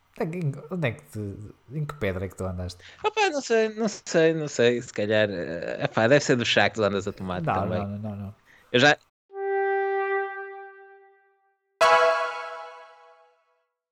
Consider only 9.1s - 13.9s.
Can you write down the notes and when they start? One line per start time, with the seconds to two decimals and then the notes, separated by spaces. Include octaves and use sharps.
9.32 G4
11.81 B4 E5 G#5 B5 C#6 F6